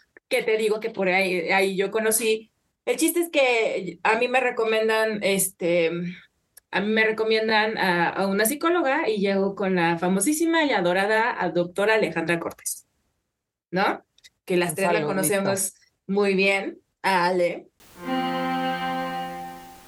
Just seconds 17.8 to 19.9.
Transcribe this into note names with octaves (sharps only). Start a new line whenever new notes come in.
F3 C4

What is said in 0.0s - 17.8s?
que te digo que por ahí, ahí yo conocí. El chiste es que a mí me recomiendan, este, a mí me recomiendan a, una psicóloga y llego con la famosísima y adorada doctora Alejandra Cortés, ¿no? Que las tres la conocemos muy bien, a Ale.